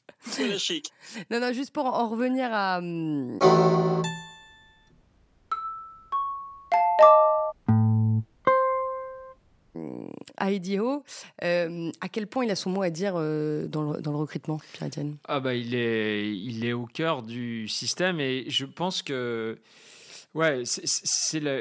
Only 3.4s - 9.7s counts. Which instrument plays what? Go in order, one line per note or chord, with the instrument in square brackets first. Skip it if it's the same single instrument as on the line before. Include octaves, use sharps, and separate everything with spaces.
[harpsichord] A1 A2 D3 D#3 F#3 A3
A5
[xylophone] E6
C#6
F5 A5
D#5 A5 D6
[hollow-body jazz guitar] A2
C5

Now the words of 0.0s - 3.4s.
C'est la chic. Non, non, juste pour en revenir à,